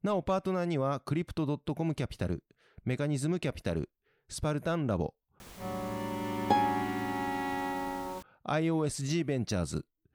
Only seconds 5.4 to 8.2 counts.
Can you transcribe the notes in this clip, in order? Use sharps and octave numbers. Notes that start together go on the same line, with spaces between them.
A2 F#3 G3 D4
C#4 G#5